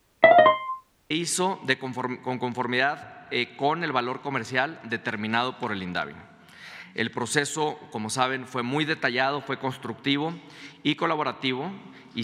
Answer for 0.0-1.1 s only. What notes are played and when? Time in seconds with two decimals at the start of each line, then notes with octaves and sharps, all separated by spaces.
0.24 E5
0.31 F5
0.38 D#5
0.46 C6